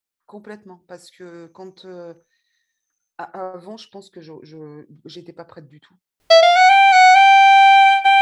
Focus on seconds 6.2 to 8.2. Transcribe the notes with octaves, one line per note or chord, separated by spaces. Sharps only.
E5
F5
F#5
G5
F#5
G5
G5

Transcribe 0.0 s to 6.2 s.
Complètement, parce que quand, avant, je pense que je j'étais pas prête du tout.